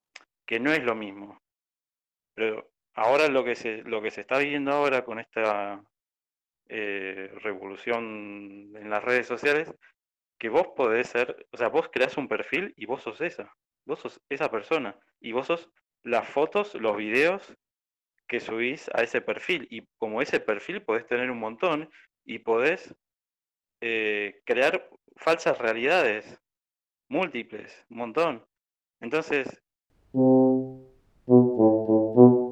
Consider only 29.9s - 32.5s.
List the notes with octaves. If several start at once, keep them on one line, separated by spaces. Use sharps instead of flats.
C3
B2
A2
A2
B2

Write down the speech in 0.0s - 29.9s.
que no es lo mismo. Pero ahora lo que se, lo que se está viviendo ahora con esta eh, revolución en las redes sociales, que vos podés ser, o sea, vos creás un perfil y vos sos esa, vos sos esa persona, y vos sos las fotos, los videos que subís a ese perfil, y como ese perfil podés tener un montón y podés eh, crear falsas realidades, múltiples, un montón. Entonces,